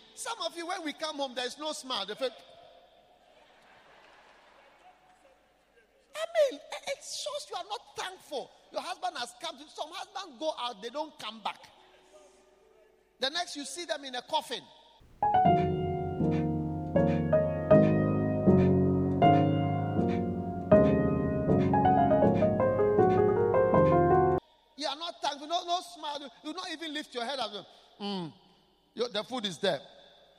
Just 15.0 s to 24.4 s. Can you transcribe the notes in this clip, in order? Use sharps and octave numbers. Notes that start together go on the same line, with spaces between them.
G#5
F#5
F#1 F2 D#3 F#3 F5
F2 D#3 A#3 D#4
F2 D#3 A#3 C#5
D#5
G#1 G#2 D#3 F#3 C4 D#5
F#1 F#2 C#3 F#3
G#2 D#3 G#3 C#4 F5
F#2 F3 A#3
F1 D#2 C#3 G#3 C4 D#5
G#1 F#2 C#3 F#3
G#5
F#5
F5
D#5
A#1 G#2 F#3 A#3 C#5
D#5
C5
G#4
A#1 G#2 F3 F#4
G#4
G#4
A#4
C5
F2 C3 D#3 C5
F4
F#4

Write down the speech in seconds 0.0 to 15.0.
Some of you, when we come home, there's no smile. I mean, it shows you are not thankful. Your husband has come to some husbands go out, they don't come back. The next you see them in a coffin.